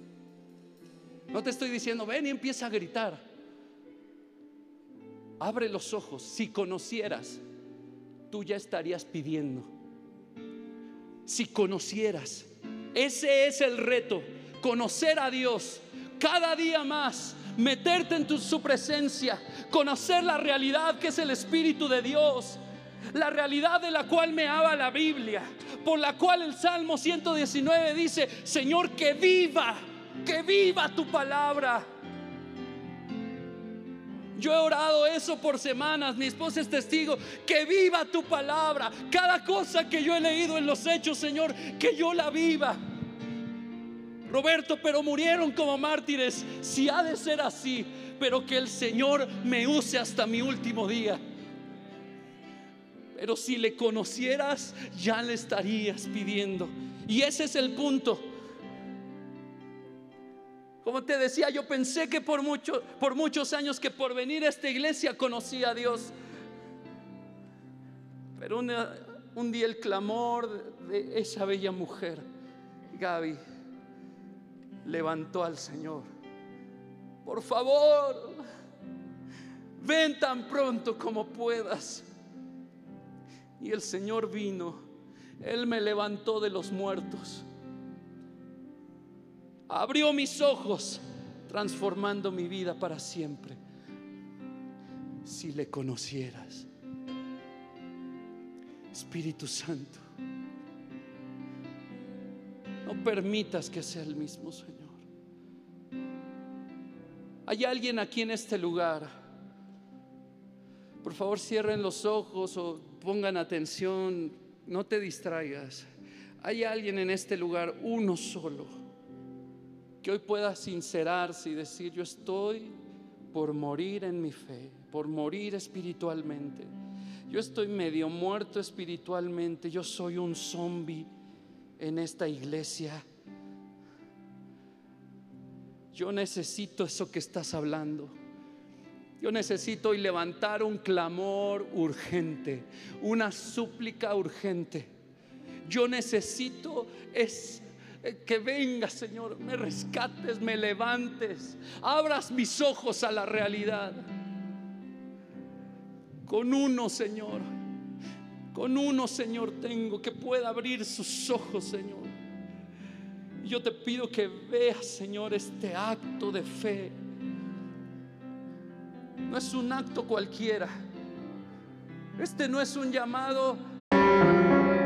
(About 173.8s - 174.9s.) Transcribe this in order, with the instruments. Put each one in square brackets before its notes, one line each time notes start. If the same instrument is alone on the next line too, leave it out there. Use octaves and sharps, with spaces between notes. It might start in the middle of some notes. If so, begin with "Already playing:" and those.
[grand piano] G3 [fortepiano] C#4
[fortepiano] F3
C#4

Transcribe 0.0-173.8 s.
No te estoy diciendo, ven y empieza a gritar. Abre los ojos. Si conocieras, tú ya estarías pidiendo. Si conocieras, ese es el reto, conocer a Dios cada día más, meterte en su presencia, conocer la realidad que es el Espíritu de Dios la realidad de la cual me habla la Biblia, por la cual el Salmo 119 dice, Señor, que viva, que viva tu palabra. Yo he orado eso por semanas, mi esposa es testigo, que viva tu palabra. Cada cosa que yo he leído en los hechos, Señor, que yo la viva. Roberto, pero murieron como mártires. Si ha de ser así, pero que el Señor me use hasta mi último día. Pero si le conocieras, ya le estarías pidiendo. Y ese es el punto. Como te decía, yo pensé que por, mucho, por muchos años que por venir a esta iglesia conocía a Dios. Pero un día el clamor de esa bella mujer, Gaby, levantó al Señor. Por favor, ven tan pronto como puedas. Y el Señor vino, Él me levantó de los muertos abrió mis ojos, transformando mi vida para siempre. Si le conocieras, Espíritu Santo, no permitas que sea el mismo Señor. Hay alguien aquí en este lugar. Por favor, cierren los ojos o pongan atención, no te distraigas. Hay alguien en este lugar, uno solo que hoy pueda sincerarse y decir, yo estoy por morir en mi fe, por morir espiritualmente. Yo estoy medio muerto espiritualmente, yo soy un zombie en esta iglesia. Yo necesito eso que estás hablando. Yo necesito levantar un clamor urgente, una súplica urgente. Yo necesito es que venga, Señor, me rescates, me levantes, abras mis ojos a la realidad. Con uno, Señor, con uno, Señor, tengo que pueda abrir sus ojos, Señor. Yo te pido que veas, Señor, este acto de fe. No es un acto cualquiera. Este no es un llamado